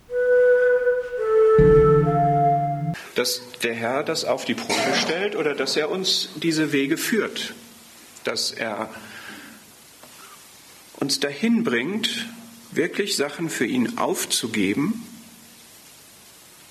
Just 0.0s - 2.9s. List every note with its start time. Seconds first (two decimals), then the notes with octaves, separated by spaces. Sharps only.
0.10 B4
1.18 A4
1.58 D3 E3
2.05 F5